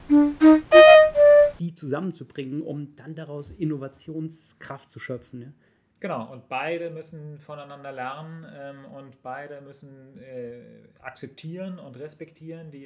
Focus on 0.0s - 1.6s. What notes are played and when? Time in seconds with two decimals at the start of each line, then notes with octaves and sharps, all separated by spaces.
0.10 D4
0.41 D#4
0.73 F4 D#5
0.86 F5
0.95 D#5
1.16 D5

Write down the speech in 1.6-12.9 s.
die zusammenzubringen, um dann daraus Innovationskraft zu schöpfen. Ja? Genau, und beide müssen voneinander lernen ähm, und beide müssen äh, akzeptieren und respektieren die